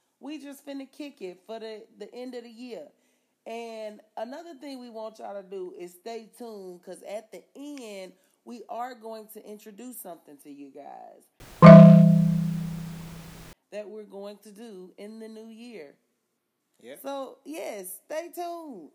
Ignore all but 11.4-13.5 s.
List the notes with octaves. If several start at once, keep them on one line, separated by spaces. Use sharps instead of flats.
E3 G3 E5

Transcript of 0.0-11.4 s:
we just finna kick it for the, the end of the year. And another thing we want y'all to do is stay tuned because at the end, we are going to introduce something to you guys